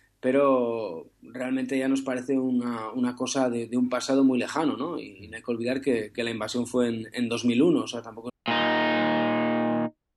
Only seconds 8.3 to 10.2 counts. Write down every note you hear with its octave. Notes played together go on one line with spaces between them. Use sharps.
A#2 D#4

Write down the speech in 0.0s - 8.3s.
pero realmente ya nos parece una, una cosa de, un pasado muy lejano, ¿no? Y no hay que olvidar que, la invasión fue en, en 2001, o sea, tampoco